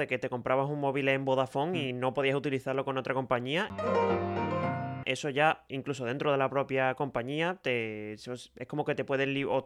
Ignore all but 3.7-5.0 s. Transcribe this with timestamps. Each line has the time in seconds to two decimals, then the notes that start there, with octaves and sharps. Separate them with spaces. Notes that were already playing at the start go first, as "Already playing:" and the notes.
Already playing: G2
3.78 D#5
3.83 G3 A#3 C5
3.95 A#4
4.02 G4
4.09 G2 F4
4.36 D#3 A#3 A#4
4.51 C5
4.63 C3 F5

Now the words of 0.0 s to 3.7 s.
De que te comprabas un móvil en Vodafone y no podías utilizarlo con otra compañía.